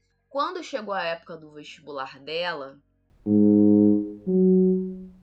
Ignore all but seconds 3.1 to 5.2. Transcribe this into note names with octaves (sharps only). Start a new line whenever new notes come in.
G#2
F#3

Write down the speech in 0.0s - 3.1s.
Quando chegou a época do vestibular dela,